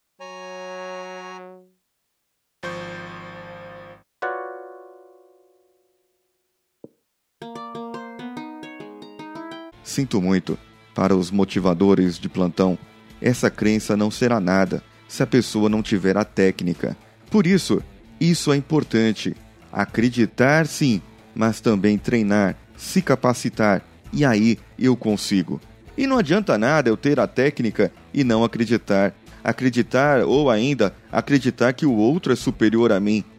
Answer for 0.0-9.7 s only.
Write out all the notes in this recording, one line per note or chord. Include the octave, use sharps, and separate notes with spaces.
F#3 C#5 G#5 A#5
G#1 F3 C5 C#6 G6
F4 F#4 B4 C#5 D5 F#5
A#3
D5
A#3
C5
B3
D#4
C#5
G#3
A#5
D#4
E4
G5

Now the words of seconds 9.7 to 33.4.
Sinto muito para os motivadores de plantão. Essa crença não será nada se a pessoa não tiver a técnica. Por isso, isso é importante. Acreditar sim, mas também treinar, se capacitar e aí eu consigo. E não adianta nada eu ter a técnica e não acreditar. Acreditar ou ainda acreditar que o outro é superior a mim,